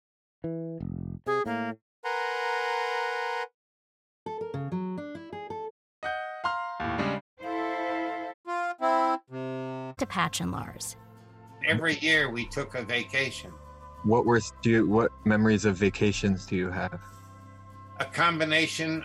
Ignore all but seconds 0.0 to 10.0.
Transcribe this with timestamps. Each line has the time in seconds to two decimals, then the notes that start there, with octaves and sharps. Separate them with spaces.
0.44 E3
0.80 F1
1.26 C3 G#4
1.46 A2 A#3
2.04 A#4 B4 F#5 G#5 A#5 C6
4.26 A4
4.41 A#4
4.54 C#3
4.72 F#3
4.98 D4
5.15 E4
5.33 G#4
5.50 A4
6.03 D#5 F#5 G6
6.44 F5 A#5 C6 F6
6.80 D#2 A2
6.98 C#3 G3 G#3 D4
7.44 E4 A4 C5 F5
8.47 F4
8.81 C4 E4
9.30 C3